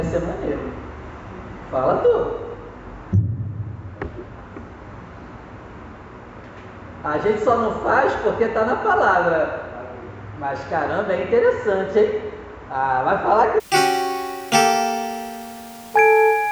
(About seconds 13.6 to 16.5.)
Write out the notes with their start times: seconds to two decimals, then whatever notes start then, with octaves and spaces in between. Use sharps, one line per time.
13.72 C#4 F#4 G4
14.52 A#3 G4 A4
15.96 A4 G#5 G#6 D7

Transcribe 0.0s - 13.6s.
ser maneiro. Fala tu. A gente só não faz porque está na palavra. Mas caramba, é interessante, hein? Ah, vai falar que